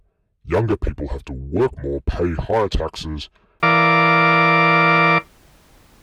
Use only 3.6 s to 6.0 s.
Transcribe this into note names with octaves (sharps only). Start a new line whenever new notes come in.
E3 A#4 D5 F5 D6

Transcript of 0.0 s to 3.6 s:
younger people have to work more, pay higher taxes,